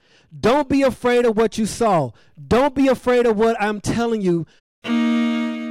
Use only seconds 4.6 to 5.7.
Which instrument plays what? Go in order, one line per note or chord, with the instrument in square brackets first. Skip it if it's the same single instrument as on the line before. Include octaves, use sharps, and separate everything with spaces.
[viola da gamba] A#3 D#4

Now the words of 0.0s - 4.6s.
Don't be afraid of what you saw. Don't be afraid of what I'm telling you.